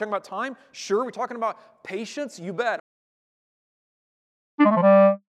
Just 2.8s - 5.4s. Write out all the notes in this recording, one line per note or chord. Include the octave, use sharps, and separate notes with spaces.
D4
G#3
A3
F3
G3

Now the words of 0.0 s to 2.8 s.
talking about time? Sure. Are we talking about patience? You bet.